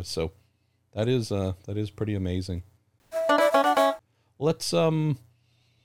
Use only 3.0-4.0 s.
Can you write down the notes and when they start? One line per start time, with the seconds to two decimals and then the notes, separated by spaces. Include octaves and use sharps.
3.13 E5
3.29 D4
3.38 E4 D5
3.52 C#4 E5
3.64 D4 F#5
3.76 C#4 E5